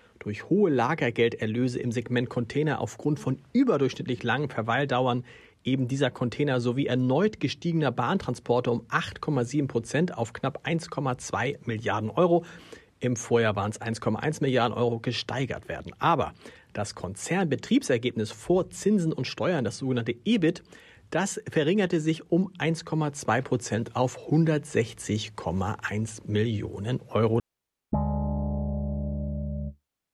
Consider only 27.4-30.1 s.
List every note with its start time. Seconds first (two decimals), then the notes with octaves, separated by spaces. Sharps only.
27.93 D2 D3 G#3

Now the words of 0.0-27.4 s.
durch hohe Lagergelderlöse im Segment Container aufgrund von überdurchschnittlich langen Verweildauern eben dieser Container sowie erneut gestiegener Bahntransporte um 8,7 Prozent auf knapp 1,2 Milliarden Euro. Im Vorjahr waren es 1,1 Milliarden Euro gesteigert werden. Aber das Konzernbetriebsergebnis vor Zinsen und Steuern, das sogenannte EBIT, das verringerte sich um 1,2 Prozent auf 160,1 Millionen Euro.